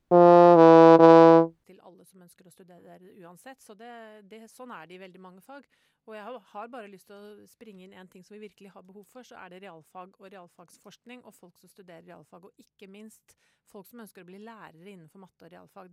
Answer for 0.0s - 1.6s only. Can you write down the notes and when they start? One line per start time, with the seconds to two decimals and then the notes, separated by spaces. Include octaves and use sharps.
0.12 F3
0.56 E3
0.99 E3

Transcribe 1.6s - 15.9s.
til alle som ønsker å studere der uansett. Så det, det, sånn er det i veldig mange fag. Og jeg har, bare lyst til å springe inn en ting som vi virkelig har behov for, så er det realfag og realfagsforskning og folk som studerer realfag. Og ikke minst folk som ønsker å bli lærere innenfor matte og realfag.